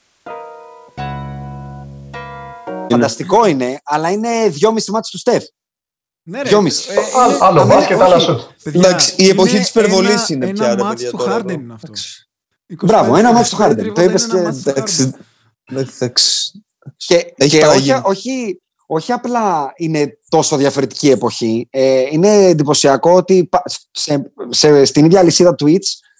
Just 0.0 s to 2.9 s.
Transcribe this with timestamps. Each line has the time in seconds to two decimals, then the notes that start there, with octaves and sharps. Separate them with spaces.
0.26 A#4 B4 D#5 F5
0.98 C#2 E4 F#4 F#5
2.14 A#3 B4 F5
2.67 F#3 D#4 A#4